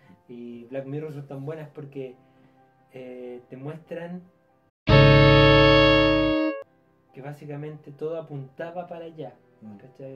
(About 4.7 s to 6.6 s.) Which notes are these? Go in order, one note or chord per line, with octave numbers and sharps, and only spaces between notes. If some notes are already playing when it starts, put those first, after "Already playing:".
G#1 C#3 D#4 A4 C#5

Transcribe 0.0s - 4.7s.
y Black Mirror son tan buenas porque eh, te muestran